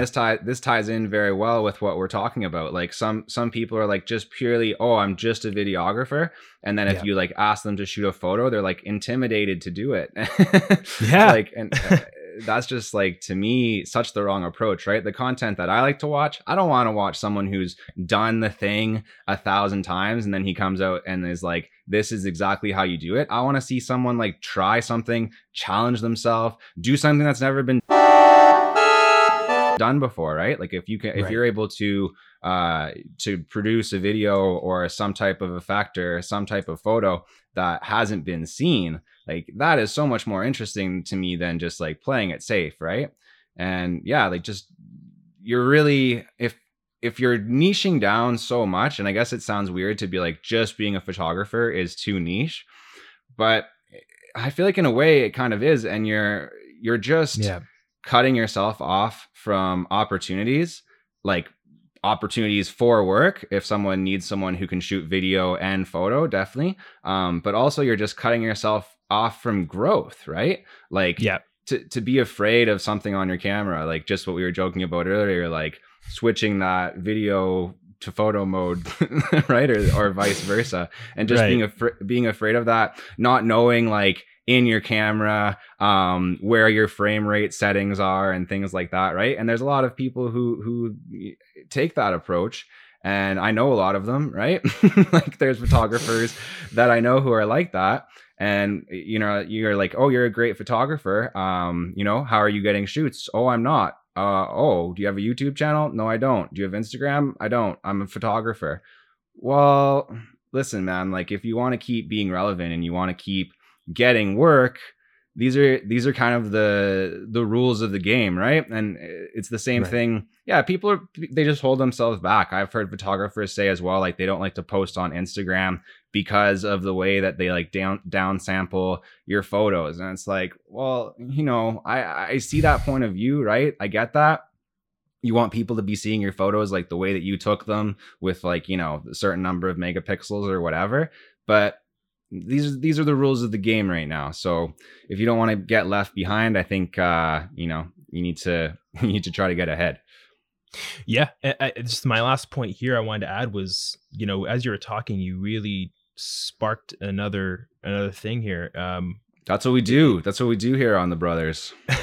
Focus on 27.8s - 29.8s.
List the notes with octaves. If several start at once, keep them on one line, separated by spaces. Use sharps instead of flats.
D4 D#4 F#4 G4 D5 E5
G#4 A4 E5 G#5 E6 F6
B3 D5 A5